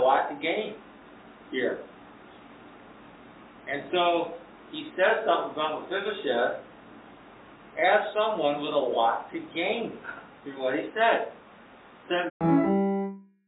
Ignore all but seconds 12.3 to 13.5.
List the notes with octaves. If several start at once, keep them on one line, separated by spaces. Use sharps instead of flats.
E3
C#4
E4
G3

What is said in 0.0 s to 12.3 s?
lot to gain here. And so he says something about Mephibosheth as someone with a lot to gain through what he said. That